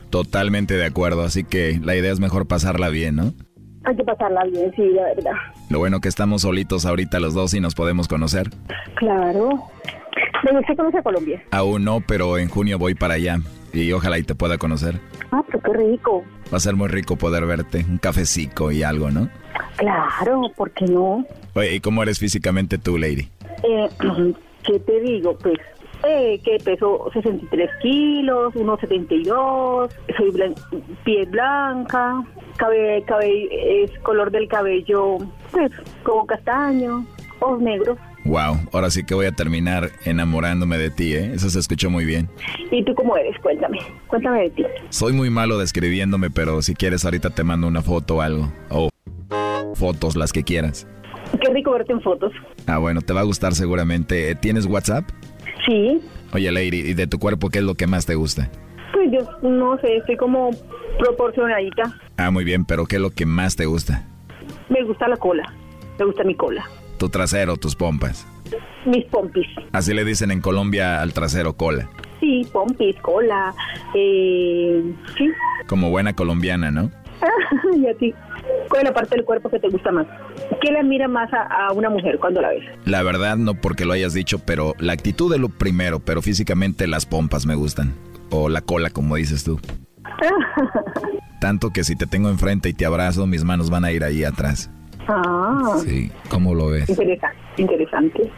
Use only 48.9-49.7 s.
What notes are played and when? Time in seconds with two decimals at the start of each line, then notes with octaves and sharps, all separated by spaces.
49.07 F2
49.18 G2
49.31 G#2 G#4 C5
49.54 C#5